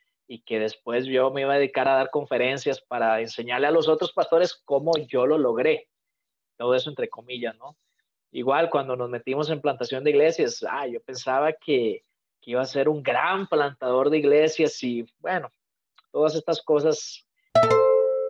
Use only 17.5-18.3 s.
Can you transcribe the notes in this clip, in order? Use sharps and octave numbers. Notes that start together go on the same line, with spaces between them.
E5
A4
C5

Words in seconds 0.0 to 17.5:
y que después yo me iba a dedicar a dar conferencias para enseñarle a los otros pastores cómo yo lo logré todo eso entre comillas, ¿no? Igual cuando nos metimos en plantación de iglesias, ah, yo pensaba que, que iba a ser un gran plantador de iglesias y bueno, todas estas cosas